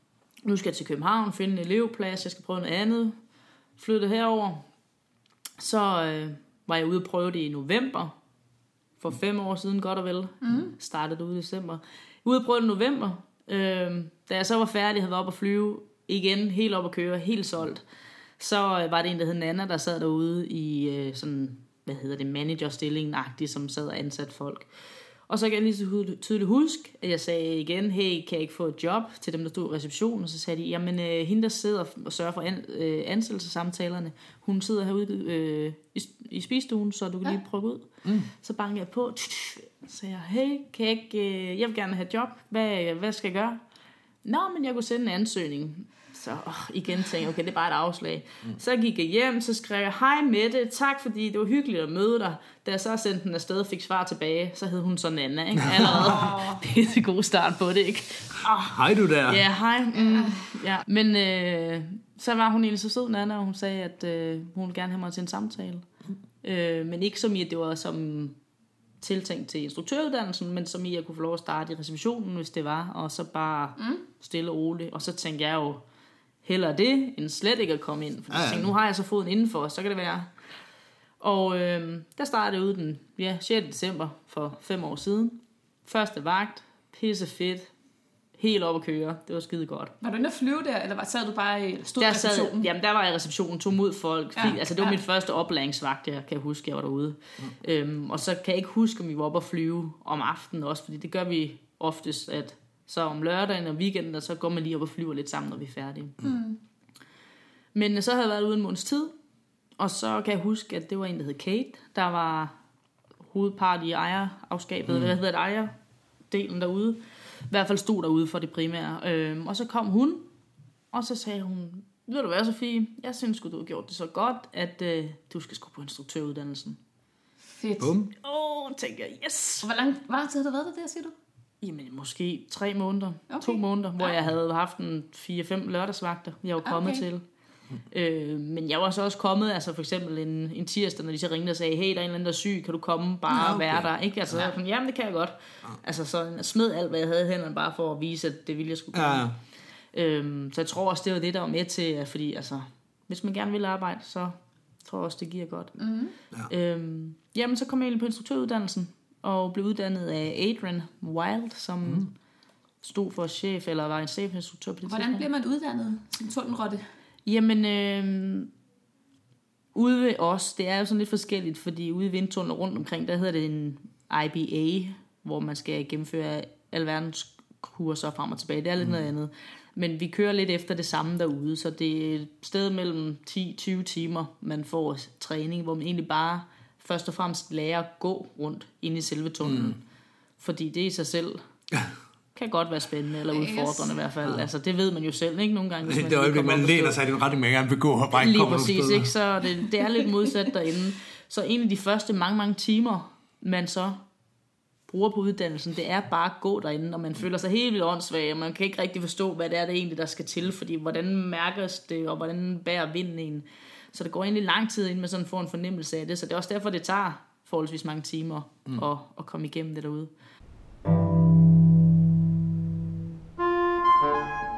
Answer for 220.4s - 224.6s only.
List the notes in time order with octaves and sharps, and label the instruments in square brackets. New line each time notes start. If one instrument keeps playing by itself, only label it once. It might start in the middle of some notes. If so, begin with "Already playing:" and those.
[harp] G2 E3
[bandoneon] F4
C6
D3
G#5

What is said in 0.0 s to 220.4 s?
nu skal jeg til København, finde en elevplads, jeg skal prøve noget andet. Flytte herover. Så øh, var jeg ude og prøve det i november, for fem år siden godt og vel. Mm. Startede ude i december. Ude og prøve det i november. Øh, da jeg så var færdig, havde været op at flyve igen, helt op at køre, helt solgt. Så øh, var det en, der hed Nana, der sad derude i øh, sådan, hvad hedder det, managerstillingen-agtig, som sad og ansat folk. Og så kan jeg lige så tydeligt- huske, at jeg sagde igen, hey, kan jeg ikke få et job til dem, der stod i receptionen? Og så sagde de, jamen øh, hende, der sidder og sørger for an, øh, ansættelsessamtalerne, hun sidder herude øh, i, i spisestuen, så du kan lige prøve ud. Mm. Så bankede jeg på, så sagde jeg, hey, kan jeg ikke, øh, jeg vil gerne have et job, hvad, hvad skal jeg gøre? Nå, men jeg kunne sende en ansøgning. Så åh, igen tænkte jeg, okay, det er bare et afslag. Mm. Så gik jeg hjem, så skrev jeg, hej Mette, tak fordi det var hyggeligt at møde dig. Da jeg så sendte den afsted og fik svar tilbage, så hed hun så Nana, ikke? Allerede pisse god start på det, ikke? Hej du der. Ja, hej. Mm, ja. Men øh, så var hun egentlig så sød, Nana, og hun sagde, at øh, hun ville gerne have mig til en samtale. Øh, men ikke som i, at det var som tiltænkt til instruktøruddannelsen, men som i at kunne få lov at starte i receptionen, hvis det var, og så bare mm. stille og roligt. Og så tænkte jeg jo, hellere det, end slet ikke at komme ind. For Ja, jeg ja. tænkte, nu har jeg så foden indenfor, så kan det være. Og øh, der startede jeg ud den ja, 6. december for fem år siden. Første vagt, pisse fedt, helt op at køre. Det var skide godt. Var du inde at flyve der, eller var, sad du bare i stod Der, sad, receptionen? jamen, der var jeg i receptionen, tog mod folk. Ja, altså, det var ja. min første oplæringsvagt, jeg kan huske, jeg var derude. Mm. Øhm, og så kan jeg ikke huske, om vi var oppe at flyve om aftenen også, fordi det gør vi oftest, at så om lørdagen og weekenden, og så går man lige op og flyver lidt sammen, når vi er færdige. Mm. Men øh, så havde jeg været ude en måneds tid, og så kan jeg huske, at det var en, der hed Kate, der var hovedpart i ejerafskabet, mm. eller hvad hedder det, ejerdelen derude. I hvert fald stod derude for det primære. Øhm, og så kom hun, og så sagde hun, ved du hvad, Sofie, jeg synes sgu, du har gjort det så godt, at øh, du skal sgu på instruktøruddannelsen. Fedt. Bum. Åh, oh, tænker jeg, yes! Og hvor lang, hvor lang tid har du været der, der, siger du? Jamen, måske tre måneder, Okay. to måneder, hvor Ja. jeg havde haft en 4-5 lørdagsvagter, jeg var kommet Okay. til. Øh, men jeg var så også kommet, altså for eksempel en, en tirsdag, når de så ringede og sagde, hey, der er en eller anden, der er syg, kan du komme bare Ja, og være okay. der? Ikke? Altså, ja. sådan, jamen det kan jeg godt. Altså, så jeg smed alt, hvad jeg havde i hænderne, bare for at vise, at det ville jeg skulle komme. Ja, Øhm, så jeg tror også, det var det, der var med til, fordi altså, hvis man gerne vil arbejde, så tror jeg også, det giver godt. Mm. Ja. Øhm, jamen, så kom jeg egentlig på instruktøruddannelsen, og blev uddannet af Adrian Wild, som mm. stod for chef, eller var en chefinstruktør på det Hvordan bliver man uddannet som tunnelrotte? Jamen, øh, ude ved os, det er jo sådan lidt forskelligt, fordi ude i vindtunnel rundt omkring, der hedder det en IBA, hvor man skal gennemføre alverdens kurser frem og tilbage. Det er lidt mm. noget andet. Men vi kører lidt efter det samme derude, så det er et sted mellem 10-20 timer, man får træning, hvor man egentlig bare først og fremmest lærer at gå rundt inde i selve tunnelen. Mm. Fordi det i sig selv kan godt være spændende, eller udfordrende i hvert fald. Altså, det ved man jo selv, ikke? Nogle gange, hvis Det lige er øjeblik, kommer man læner sig i den retning, man gerne vil gå, og bare ikke Lige præcis, ikke? Så det, det er lidt modsat derinde. Så en af de første mange, mange timer, man så bruger på uddannelsen, det er bare at gå derinde, og man føler sig helt vildt åndssvag, og man kan ikke rigtig forstå, hvad det er, det egentlig, der skal til, fordi hvordan mærkes det, og hvordan bærer vinden en. Så det går egentlig lang tid, inden man sådan får en fornemmelse af det, så det er også derfor, det tager forholdsvis mange timer mm. at, at komme igennem det derude.